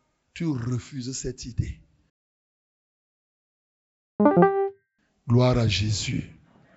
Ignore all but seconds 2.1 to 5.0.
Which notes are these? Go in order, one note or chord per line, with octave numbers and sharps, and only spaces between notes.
G#3
D4
G4
F3
G4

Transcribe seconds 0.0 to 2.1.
tu refuses cette idée.